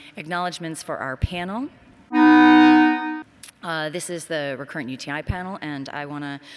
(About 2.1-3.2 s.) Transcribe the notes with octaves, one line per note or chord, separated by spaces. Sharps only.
B3 D#4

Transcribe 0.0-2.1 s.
acknowledgments for our panel.